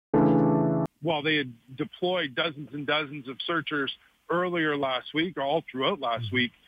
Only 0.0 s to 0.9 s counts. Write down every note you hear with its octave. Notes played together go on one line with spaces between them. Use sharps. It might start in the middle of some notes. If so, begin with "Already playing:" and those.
C#3 E3 A3 D4 A4